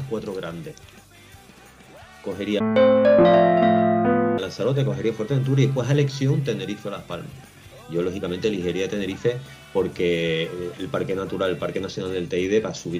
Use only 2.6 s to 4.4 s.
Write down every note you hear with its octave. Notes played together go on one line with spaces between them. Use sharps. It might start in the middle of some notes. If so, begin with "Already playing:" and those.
Already playing: A2 A3
C4 C5
D5
F3
F5
E5
E5
A2 F5
B3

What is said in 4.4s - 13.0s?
Lanzarote, cogería Fuerteventura y después a elección Tenerife o Las Palmas. Yo lógicamente elegiría Tenerife porque el Parque Natural, el Parque Nacional del Teide, para subir